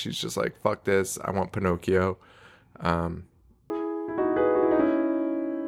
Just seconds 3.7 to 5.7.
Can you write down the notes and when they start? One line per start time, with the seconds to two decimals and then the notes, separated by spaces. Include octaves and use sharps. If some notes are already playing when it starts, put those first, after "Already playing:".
Already playing: E4 G#4
4.08 E4
4.18 D#4 F#4
4.36 G#4 B4
4.55 F#4
4.63 E4
4.71 D#4
4.79 C#4 E4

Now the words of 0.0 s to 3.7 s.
She's just like fuck this. I want Pinocchio. Um,